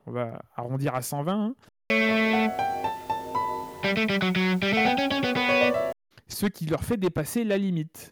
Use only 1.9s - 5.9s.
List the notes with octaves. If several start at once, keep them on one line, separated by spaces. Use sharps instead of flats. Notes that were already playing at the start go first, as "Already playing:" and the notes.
Already playing: A3 C#5
E5
F#5
G5
A5
A5
B5
G3
A3
G3
F#3
F#3
G3
A3 F#5
B3 G5
C#4
C#4 C#5
B3
B3 B4
C#5
D5
E5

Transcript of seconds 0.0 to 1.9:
On va arrondir à 120. hein.